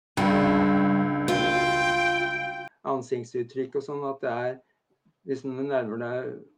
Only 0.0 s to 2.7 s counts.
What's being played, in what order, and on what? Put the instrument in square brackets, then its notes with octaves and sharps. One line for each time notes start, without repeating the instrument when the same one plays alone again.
[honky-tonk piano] C#2 [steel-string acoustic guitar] G2
[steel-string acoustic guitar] F4 [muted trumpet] G5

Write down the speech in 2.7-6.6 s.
ansiktsuttrykk og sånn, at det er Hvis du nærmer deg